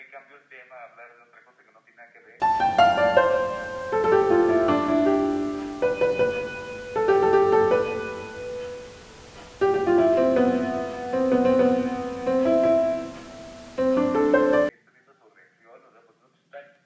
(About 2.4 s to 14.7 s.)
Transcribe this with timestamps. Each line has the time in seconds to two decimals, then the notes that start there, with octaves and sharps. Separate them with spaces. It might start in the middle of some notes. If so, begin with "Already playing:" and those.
2.42 A5
2.60 G5
2.78 F5
2.97 D5
3.17 C5
3.92 A4
4.04 A4
4.12 G4
4.30 F4
4.49 E4
4.68 D4
4.88 E4
5.06 G4
5.82 B4
6.01 B4
6.19 B4
6.96 A4
7.08 G4
7.22 A4
7.33 G4
7.52 A4
7.71 B4
9.61 G4
9.74 G4
9.87 F4
9.98 E4
10.17 C4
10.36 B3
11.13 C4
11.32 B3
11.45 C4
11.59 B3
12.26 C4
12.45 E4
12.63 E4
13.78 C4
13.97 D4
14.15 A4
14.33 C5
14.53 D5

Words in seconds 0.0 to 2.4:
y cambio el tema a hablar de otra cosa que no tiene nada que ver